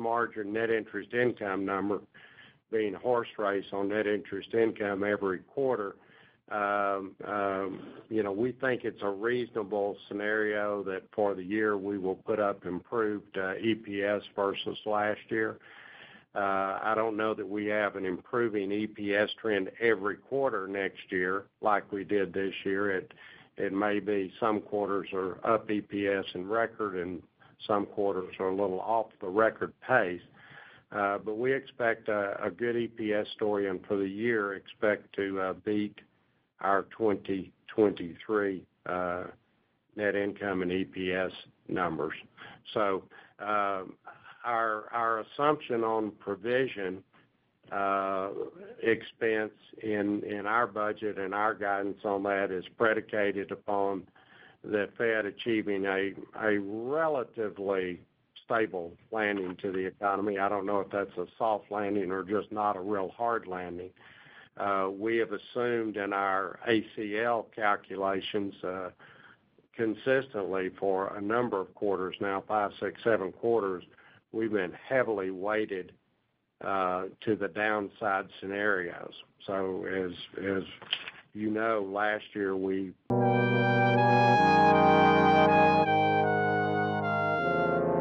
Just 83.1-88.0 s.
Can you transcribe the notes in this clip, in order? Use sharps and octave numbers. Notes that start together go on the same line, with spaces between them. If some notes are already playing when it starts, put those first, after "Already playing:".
Already playing: B2 G3 A#3
G5
G#5
F#2 D#3 G#3
G5
G#5
G#2 D#3 G#3 G5
F#5
F5
E2 C#3 F3 A3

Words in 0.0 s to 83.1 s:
margin, net interest income number being horse race on net interest income every quarter. Um, um, you know, we think it's a reasonable scenario that for the year, we will put up improved uh, EPS versus last year. Uh, I don't know that we have an improving EPS trend every quarter next year like we did this year. It may be some quarters are up EPS and record, and some quarters are a little off the record pace. Uh, but we expect a good EPS story, and for the year, expect to uh, beat our 2023 uh, net income and EPS numbers. So, our our assumption on provision Uh, expense in in our budget and our guidance on that is predicated upon the Fed achieving a a relatively stable landing to the economy. I don't know if that's a soft landing or just not a real hard landing. Uh, we have assumed in our ACL calculations uh, consistently for a number of quarters now, five, six, seven quarters, we've been heavily weighted to the downside scenarios. So as you know, last year, we